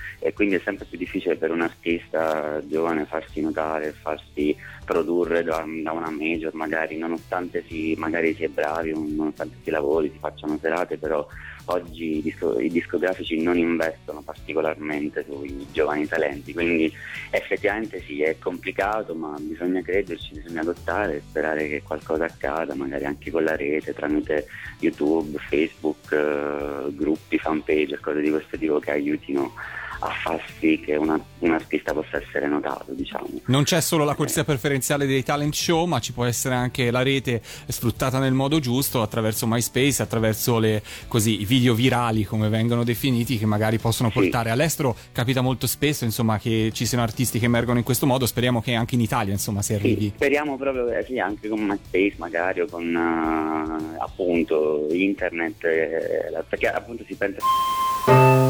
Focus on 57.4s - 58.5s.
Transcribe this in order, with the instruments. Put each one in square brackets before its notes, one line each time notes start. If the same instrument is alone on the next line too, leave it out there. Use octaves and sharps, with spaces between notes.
[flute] C6
[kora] C3 D#5 [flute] A5